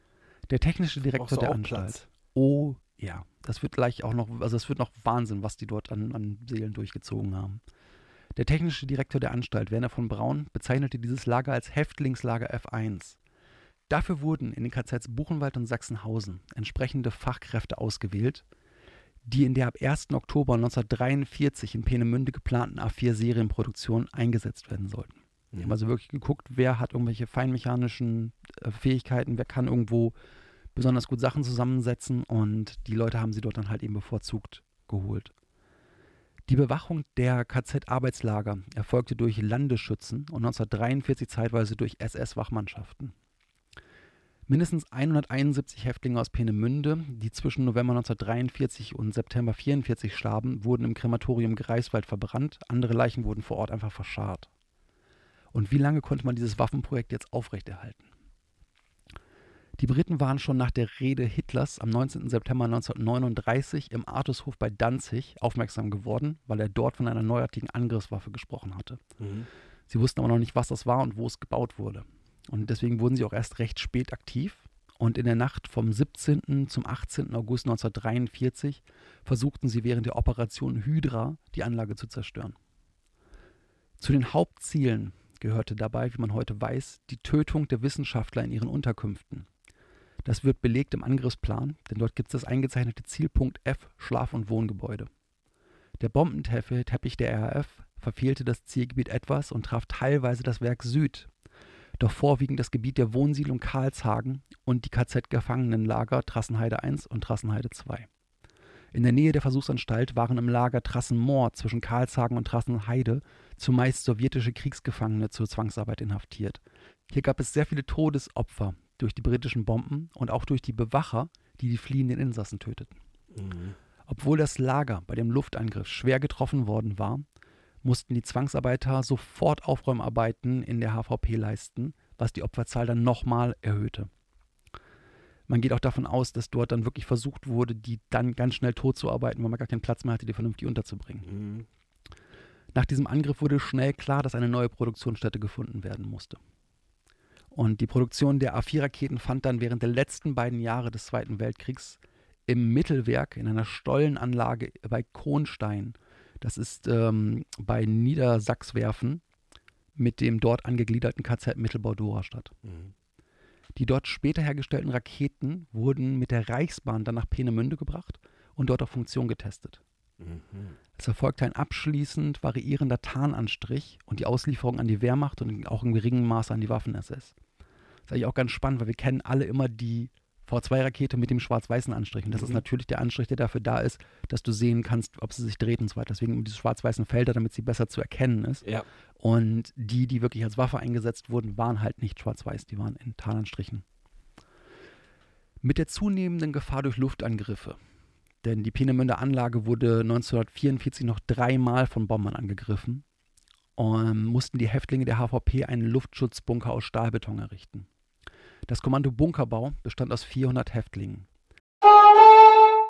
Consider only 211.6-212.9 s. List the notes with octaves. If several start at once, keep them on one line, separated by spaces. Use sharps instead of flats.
G#4
A4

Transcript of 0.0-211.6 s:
Der technische Direktor der Anstalt. Platz? Oh ja, das wird gleich auch noch, also es wird noch Wahnsinn, was die dort an, an Seelen durchgezogen haben. Der technische Direktor der Anstalt, Werner von Braun, bezeichnete dieses Lager als Häftlingslager F1. Dafür wurden in den KZs Buchenwald und Sachsenhausen entsprechende Fachkräfte ausgewählt, die in der ab 1. Oktober 1943 in Peenemünde geplanten A4-Serienproduktion eingesetzt werden sollten. Die haben also wirklich geguckt, wer hat irgendwelche feinmechanischen äh, Fähigkeiten, wer kann irgendwo besonders gut Sachen zusammensetzen und die Leute haben sie dort dann halt eben bevorzugt geholt. Die Bewachung der KZ-Arbeitslager erfolgte durch Landesschützen und 1943 zeitweise durch SS-Wachmannschaften. Mindestens 171 Häftlinge aus Peenemünde, die zwischen November 1943 und September 1944 starben, wurden im Krematorium Greifswald verbrannt, andere Leichen wurden vor Ort einfach verscharrt. Und wie lange konnte man dieses Waffenprojekt jetzt aufrechterhalten? Die Briten waren schon nach der Rede Hitlers am 19. September 1939 im Artushof bei Danzig aufmerksam geworden, weil er dort von einer neuartigen Angriffswaffe gesprochen hatte. Mhm. Sie wussten aber noch nicht, was das war und wo es gebaut wurde. Und deswegen wurden sie auch erst recht spät aktiv. Und in der Nacht vom 17. zum 18. August 1943 versuchten sie während der Operation Hydra die Anlage zu zerstören. Zu den Hauptzielen gehörte dabei, wie man heute weiß, die Tötung der Wissenschaftler in ihren Unterkünften. Das wird belegt im Angriffsplan, denn dort gibt es das eingezeichnete Zielpunkt F Schlaf- und Wohngebäude. Der Bombenteppich der RAF verfehlte das Zielgebiet etwas und traf teilweise das Werk Süd, doch vorwiegend das Gebiet der Wohnsiedlung Karlshagen und die KZ-Gefangenenlager Trassenheide 1 und Trassenheide 2. In der Nähe der Versuchsanstalt waren im Lager Trassenmoor zwischen Karlshagen und Trassenheide zumeist sowjetische Kriegsgefangene zur Zwangsarbeit inhaftiert. Hier gab es sehr viele Todesopfer durch die britischen Bomben und auch durch die Bewacher, die die fliehenden Insassen töteten. Mhm. Obwohl das Lager bei dem Luftangriff schwer getroffen worden war, mussten die Zwangsarbeiter sofort Aufräumarbeiten in der HVP leisten, was die Opferzahl dann nochmal erhöhte. Man geht auch davon aus, dass dort dann wirklich versucht wurde, die dann ganz schnell totzuarbeiten, weil man gar keinen Platz mehr hatte, die vernünftig unterzubringen. Mhm. Nach diesem Angriff wurde schnell klar, dass eine neue Produktionsstätte gefunden werden musste. Und die Produktion der A4-Raketen fand dann während der letzten beiden Jahre des Zweiten Weltkriegs im Mittelwerk in einer Stollenanlage bei Kronstein, das ist ähm, bei Niedersachswerfen, mit dem dort angegliederten KZ Mittelbau-Dora statt. Mhm. Die dort später hergestellten Raketen wurden mit der Reichsbahn dann nach Peenemünde gebracht und dort auf Funktion getestet. Mhm. Es erfolgte ein abschließend variierender Tarnanstrich und die Auslieferung an die Wehrmacht und auch in geringem Maße an die Waffen-SS. Das ist eigentlich auch ganz spannend, weil wir kennen alle immer die V2-Rakete mit dem schwarz-weißen Anstrich. Und das ist Mhm. natürlich der Anstrich, der dafür da ist, dass du sehen kannst, ob sie sich dreht und so weiter. Deswegen diese schwarz-weißen Felder, damit sie besser zu erkennen ist. Ja. Und die, die wirklich als Waffe eingesetzt wurden, waren halt nicht schwarz-weiß, die waren in Tarnanstrichen. Mit der zunehmenden Gefahr durch Luftangriffe, denn die Peenemünder Anlage wurde 1944 noch dreimal von Bombern angegriffen, ähm, mussten die Häftlinge der HVP einen Luftschutzbunker aus Stahlbeton errichten. Das Kommando Bunkerbau bestand aus 400 Häftlingen.